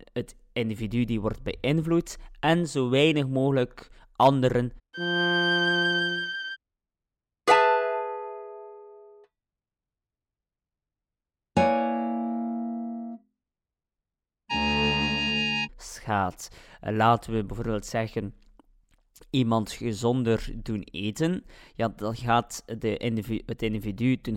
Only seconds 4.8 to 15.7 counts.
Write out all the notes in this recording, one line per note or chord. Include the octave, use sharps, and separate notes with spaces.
F3 G6
G#4 B4 E5 G5 A5
A#3 E4 B4 C#5 D5 G#5
D2 A3 G#5 A#5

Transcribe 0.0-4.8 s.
het individu die wordt beïnvloed en zo weinig mogelijk anderen